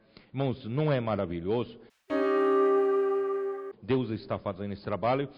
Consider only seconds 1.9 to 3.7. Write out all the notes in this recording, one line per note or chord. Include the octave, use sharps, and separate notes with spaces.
C#4 D#4 G4